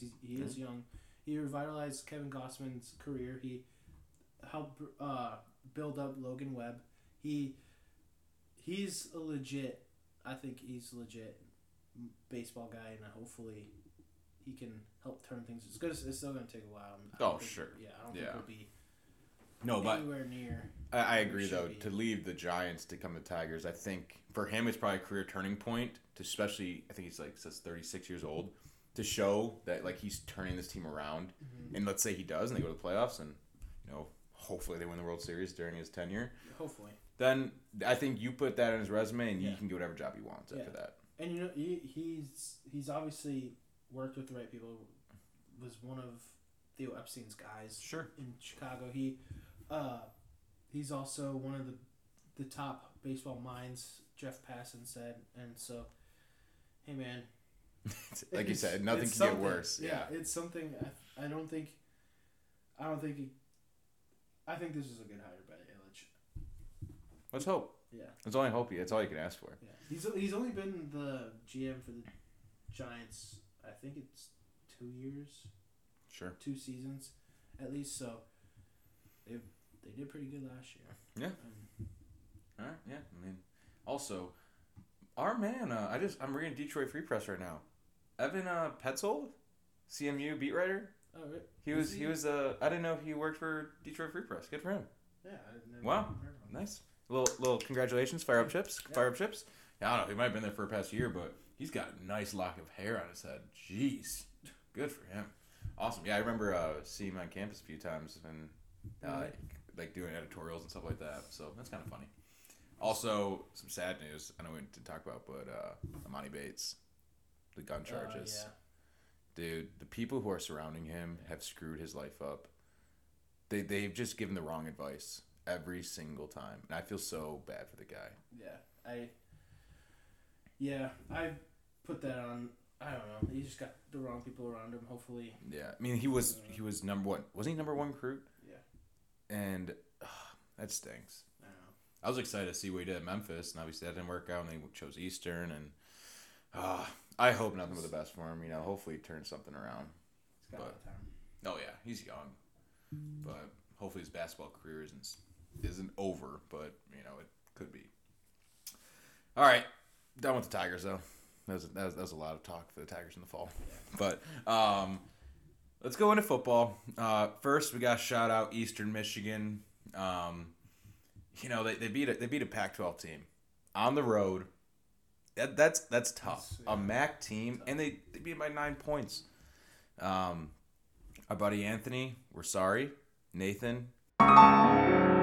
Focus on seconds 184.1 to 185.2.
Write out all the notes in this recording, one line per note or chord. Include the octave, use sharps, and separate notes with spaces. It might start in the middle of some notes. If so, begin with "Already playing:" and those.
C#2 C#6
D#6
A5 C#6
C#2
G#2
F#3